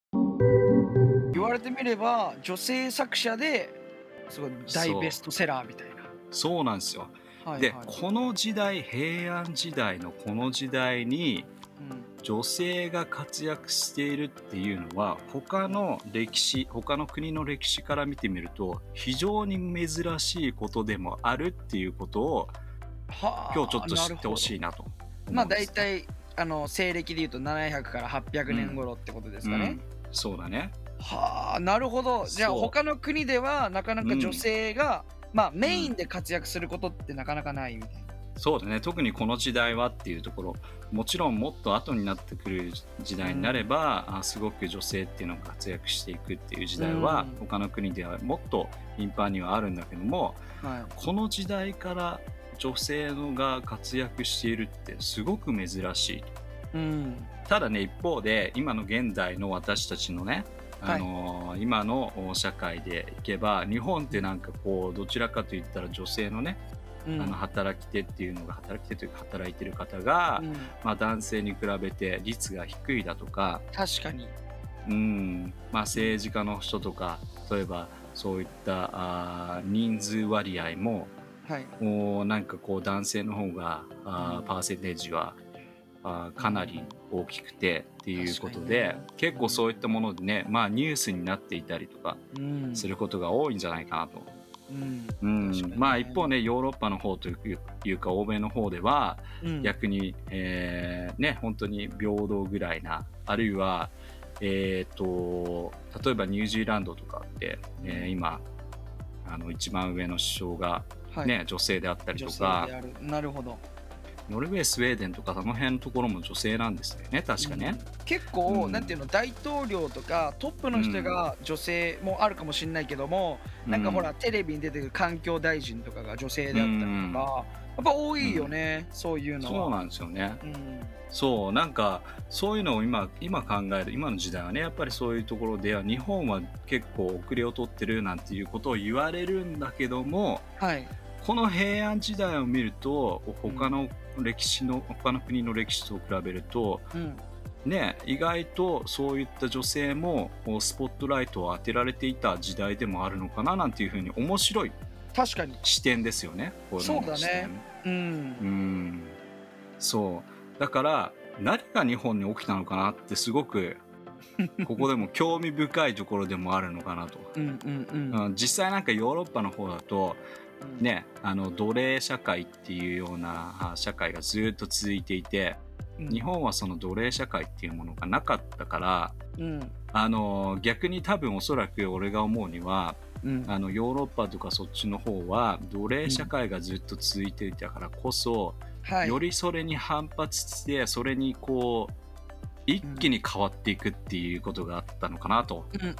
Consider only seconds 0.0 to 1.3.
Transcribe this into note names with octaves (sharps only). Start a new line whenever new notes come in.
G3 A#3 C#4
A#2 G4 B4
G3 A#3 C#4
B2 G4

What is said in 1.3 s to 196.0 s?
言われてみれば女性作者ですごい大ベストセラーみたいな。そうなんですよ。ではいはい。この時代平安時代のこの時代にうん女性が活躍しているっていうのは他の歴史他の国の歴史から見てみると非常に珍しいことでもあるっていうことをはあ今日ちょっと知ってほしいいなとまあ大体 あの西暦でいうと700から800年頃ってことですかね、うん。そうだね。はあなるほど。じゃあ他の国ではなかなか女性が、まあメインで活躍することってなかなかないみたいな、そうだね。特にこの時代はっていうところ。もちろんもっと後になってくる時代になれば、あすごく女性っていうのが活躍していくっていう時代は、うん。他の国ではもっと頻繁にはあるんだけどもはこの時代から女性のが活躍しているってすごく珍しいい、うん。ただね一方で今の現代の私たちのねあのー今の社会でいけば日本ってなんかこうどちらかといったら女性のねうんあの働き手っていうのが働き手というか働いてる方が、うん。まあ、男性に比べて率が低いだとか、確かに。うん。まあ、政治家の人とか例えばそういったあー人数割合もはい。もうなんかこう男性の方があーうん。パーセンテージはあーかなり大きくてっていうことで、にね。結構そういったものでね、まあ、ニュースになっていたりとかうん。することが多いんじゃないかなと。うん。ねまあ一方ねヨーロッパの方というか欧米の方ではうん。逆に、えーね本当に平等ぐらいなあるいはえっ、と例えばニュージーランドとかって、えー今あの一番上の首相が、はい。ね女性であったり女性とかである。なるほどノルウェースウェーデンとかその辺のところも女性なんですよね。確かね。うん。結構、うん。なんていうの大統領とかトップの人が女性もあるかもしれないけども、なんかほらテレビに出てくる環境大臣とかが女性であったりとか、うん。やっぱ多いよね、そういうのは。そうなんですよね。うん。そうなんかそういうのを今今考える今の時代はねやっぱりそういうところでは日本は結構遅れを取ってるなんていうことを言われるんだけどもはい。この平安時代を見ると他の歴史の他の国の歴史と比べるとうん。ね意外とそういった女性もスポットライトを当てられていた時代でもあるのかななんていうふうに面白い確かに。視点ですよね。このそうだね。うん。うん。そう。だから何が日本に起きたのかなってすごくここでも興味深いところでもあるのかなと、うんうんうん。うん、実際なんかヨーロッパの方だとうんねあの奴隷社会っていうようなあ社会がずっと続いていてうん。日本はその奴隷社会っていうものがなかったからうん。あの逆に多分おそらく俺が思うにはうん。あのヨーロッパとかそっちの方は奴隷社会がずっと続いていたからこそ、はい。よりそれに反発してそれにこう一気に変わっていくっていうことがあったのかなと、うん。